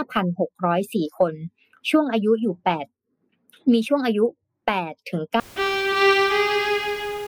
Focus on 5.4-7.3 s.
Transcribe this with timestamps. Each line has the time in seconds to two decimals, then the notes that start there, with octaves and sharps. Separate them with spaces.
5.58 G4
5.94 G4
6.32 G#4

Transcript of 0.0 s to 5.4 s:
5,604 คน ช่วงอายุอยู่ 8 มีช่วงอายุ 8ถึง